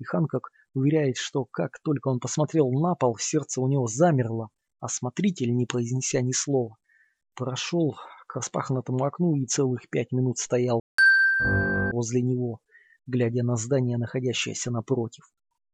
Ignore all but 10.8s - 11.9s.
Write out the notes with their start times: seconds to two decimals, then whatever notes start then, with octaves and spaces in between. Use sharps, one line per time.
10.98 G6
11.41 G1